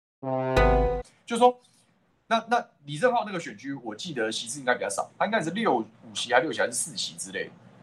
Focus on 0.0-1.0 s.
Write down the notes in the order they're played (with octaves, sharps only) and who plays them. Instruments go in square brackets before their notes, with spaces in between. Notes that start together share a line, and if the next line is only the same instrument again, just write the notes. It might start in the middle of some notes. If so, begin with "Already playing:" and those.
[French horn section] C3
[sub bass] G#1 [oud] B3